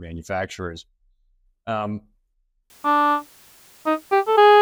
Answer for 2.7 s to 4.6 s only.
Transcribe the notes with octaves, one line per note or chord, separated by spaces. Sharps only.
D4
D#4
G4
A4
G#4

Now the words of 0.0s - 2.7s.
manufacturers. Um,